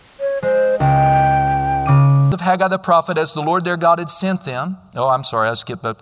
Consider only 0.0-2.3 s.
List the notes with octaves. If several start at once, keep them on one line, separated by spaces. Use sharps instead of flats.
C#5
G#3 C5
C#2 G5
C#3 D6 D#7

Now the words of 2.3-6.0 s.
of Haggai the prophet as the Lord their God had sent them. Oh, I'm sorry, I skipped